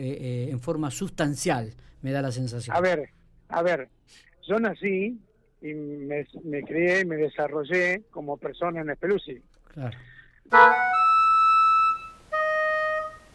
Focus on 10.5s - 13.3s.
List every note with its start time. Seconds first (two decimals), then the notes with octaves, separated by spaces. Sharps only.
10.53 A#3 A4 B4
10.71 F#5
10.93 E6
12.33 D#5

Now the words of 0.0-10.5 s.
eh, eh, en forma sustancial, me da la sensación. A ver, a ver, yo nací y me, me crié y me desarrollé como persona en Speluzzi. Claro